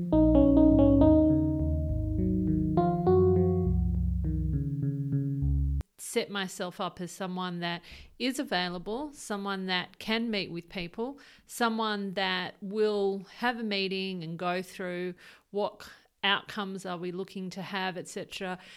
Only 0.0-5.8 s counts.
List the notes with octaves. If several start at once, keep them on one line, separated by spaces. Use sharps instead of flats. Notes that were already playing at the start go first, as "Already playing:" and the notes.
Already playing: F3
A#1 D#4
C#4
A#1
D#4
G#2
C#4
D#2 D#4
C#3
D#2
G#1
F#3
D#3
F3 F4
F#2 F#4
F3
C2
C2
D#3
C#3
C#3
C#3
C#2